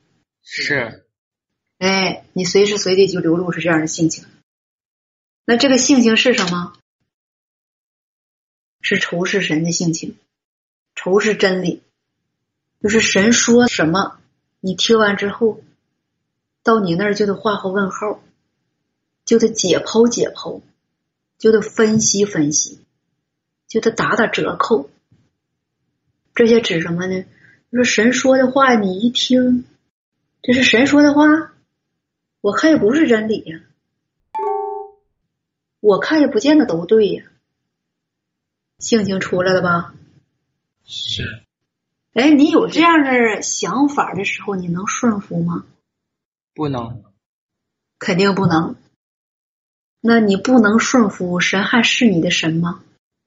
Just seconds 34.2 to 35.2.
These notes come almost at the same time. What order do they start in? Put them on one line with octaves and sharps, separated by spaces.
A5 G4 G#4 G5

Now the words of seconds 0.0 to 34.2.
是，哎，你随时随地就流露出这样的性情。那这个性情是什么？是仇视神的性情，仇视真理，就是神说什么，你听完之后，到你那儿就得画个问号，就得解剖解剖，就得分析分析。就得打打折扣，这些指什么呢？就是神说的话，你一听，这是神说的话，我看也不是真理呀，